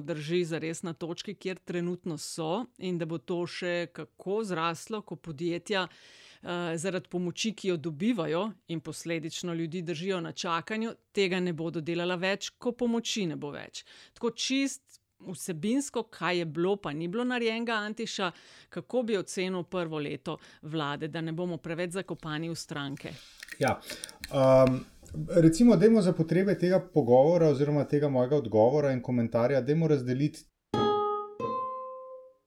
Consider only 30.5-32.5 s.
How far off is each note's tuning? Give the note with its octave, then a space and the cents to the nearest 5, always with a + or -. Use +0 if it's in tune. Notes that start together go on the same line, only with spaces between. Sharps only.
G#4 +0
C5 -15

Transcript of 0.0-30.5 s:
drži za res na točki, kjer trenutno so, in da bo to še kako zraslo, ko podjetja uh, zaradi pomoči, ki jo dobivajo in posledično ljudi držijo na čakanju, tega ne bodo delala več, ko pomoči ne bo več. Tako čist. Vsebinsko, kaj je bilo, pa ni bilo narejenega, Antiša, kako bi ocenil prvo leto vlade, da ne bomo preveč zakopani v stranke. Ja. Um, recimo, da za potrebe tega pogovora, oziroma tega mojega odgovora in komentarja, da moramo razdeliti